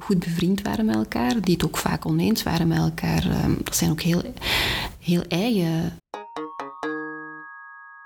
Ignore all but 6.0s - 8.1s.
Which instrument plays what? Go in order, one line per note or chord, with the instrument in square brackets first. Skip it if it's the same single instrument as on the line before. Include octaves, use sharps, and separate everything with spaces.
[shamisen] G#3 [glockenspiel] A#5
[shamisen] D#3 [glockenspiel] C#6
[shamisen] C#3 [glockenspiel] D#6
[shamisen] D#3 [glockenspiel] D#6 G#6